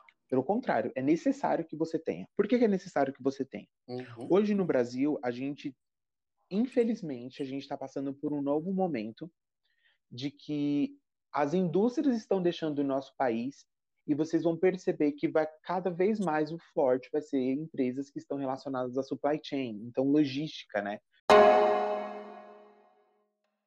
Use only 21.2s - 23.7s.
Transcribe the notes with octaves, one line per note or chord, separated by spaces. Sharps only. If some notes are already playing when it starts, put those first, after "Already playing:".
G#3 F4 F#4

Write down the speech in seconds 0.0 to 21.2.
Pelo contrário, é necessário que você tenha. Por que, que é necessário que você tenha? Uhum. Hoje no Brasil, a gente, infelizmente, a gente está passando por um novo momento de que as indústrias estão deixando o nosso país e vocês vão perceber que vai cada vez mais o forte vai ser empresas que estão relacionadas à supply chain, então logística, né?